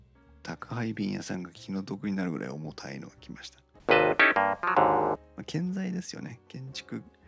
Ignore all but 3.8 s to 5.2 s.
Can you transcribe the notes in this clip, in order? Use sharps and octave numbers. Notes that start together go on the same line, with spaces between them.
G#1 D#2 C3 B4 D#5 A5
C#4 D#4 E4 G4 A4
G2 A#3
F3 F#3
G#1 D#2 G#2 D3